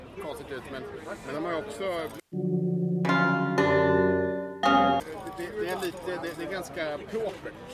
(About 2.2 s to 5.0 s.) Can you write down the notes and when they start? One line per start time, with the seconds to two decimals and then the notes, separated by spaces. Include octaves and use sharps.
2.33 D3 F3 F#3
3.05 C#3 F4
3.58 F#2 D4 G4
4.63 F1 G3 B3 C#4 G4 G#4 F5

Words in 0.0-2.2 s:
konstigt ut. Men, men de har också,